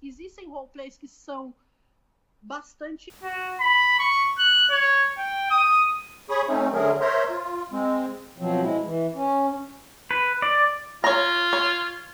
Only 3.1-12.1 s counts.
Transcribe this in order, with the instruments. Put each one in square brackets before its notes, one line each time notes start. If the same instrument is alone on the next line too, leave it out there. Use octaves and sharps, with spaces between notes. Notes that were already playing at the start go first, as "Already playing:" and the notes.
[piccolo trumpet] F#4
B5
C#6
F#6
C#5
G5
D#6
[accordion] G#4 C#5 B5 C#6 D#6
A3 C4 C#4 D#4
D3 F#3 A3 G#4 A#4
A#4 C5 C#5 E5 A#5 C6
F4
G#3 C4
[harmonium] B2 F3 F#3 C4
G#3 E4
E3
C#4
[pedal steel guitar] B4
D5
[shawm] F4 [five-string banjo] C#5 A#5
[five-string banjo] C#5